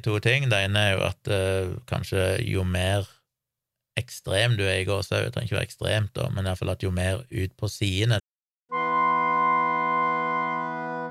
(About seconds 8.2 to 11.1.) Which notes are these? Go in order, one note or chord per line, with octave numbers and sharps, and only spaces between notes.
E3 B3 B4 C6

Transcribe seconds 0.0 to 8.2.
to ting. Det ene er jo at uh, kanskje jo mer ekstrem du er i gåsehud, trenger ikke være ekstremt, da, men iallfall at jo mer ut på sidene